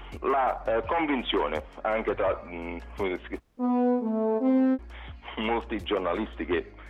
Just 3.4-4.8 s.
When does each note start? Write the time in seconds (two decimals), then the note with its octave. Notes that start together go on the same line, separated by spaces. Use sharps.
3.60 B3
4.02 A3
4.41 C4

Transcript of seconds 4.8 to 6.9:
molti giornalisti che